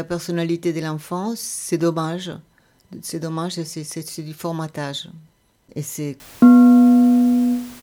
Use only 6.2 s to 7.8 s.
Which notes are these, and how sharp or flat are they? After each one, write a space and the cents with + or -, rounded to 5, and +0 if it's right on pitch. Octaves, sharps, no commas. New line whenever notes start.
B3 -10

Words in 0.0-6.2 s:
personnalité de l'enfant, c'est dommage. C'est dommage, c'est du formatage. Et c'est